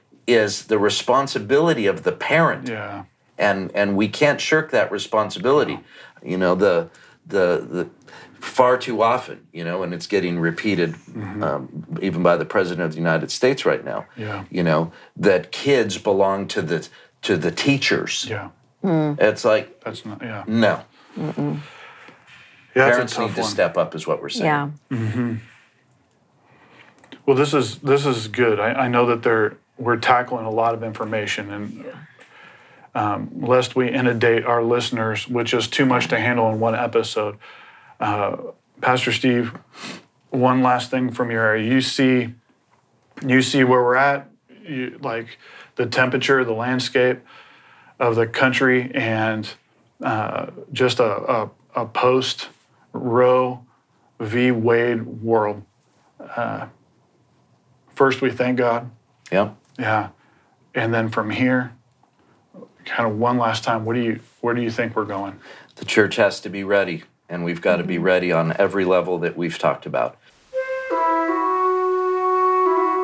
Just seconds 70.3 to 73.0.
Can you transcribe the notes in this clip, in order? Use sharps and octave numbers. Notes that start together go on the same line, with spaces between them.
C5
E4
F#4
E4
F#4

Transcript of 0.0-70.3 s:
is the responsibility of the parent Yeah. and and we can't shirk that responsibility. You know the the the far too often, you know, and it's getting repeated mm-hmm. um, even by the president of the United States right now. Yeah. You know that kids belong to the to the teachers. Yeah. It's like That's not. Yeah. no, Yeah. Parents need to one. step up, is what we're saying. Yeah. Well, this is this is good. I, I know that they're we're tackling a lot of information, and um, lest we inundate our listeners with just too much to handle in one episode, uh, Pastor Steve, one last thing from your area. You see, you see where we're at, you, like the temperature, the landscape of the country, and uh, just a, a, a post Roe v. Wade world. First, we thank God. Yeah. Yeah. And then from here, kind of one last time, what do you where do you think we're going? The church has to be ready, and we've got to be mm-hmm. ready on every level that we've talked about.